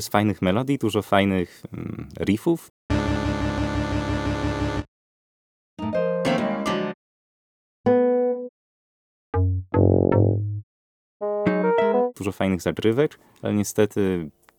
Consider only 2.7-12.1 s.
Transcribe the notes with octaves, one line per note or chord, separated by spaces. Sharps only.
C#2 G#2 D4
A2 D#4
F3 A#4 C5 D#5
D#3 A3 A#3 C4 C#4
D#2 G3 G#3 E4
D3 F3 F#3 D4 D6
B3
F#2
F#1 G2
G#2
G#3
F#3 D#4
A#4
G#3 E5
B3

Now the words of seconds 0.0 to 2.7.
jest fajnych melodii, dużo fajnych mm, riffów,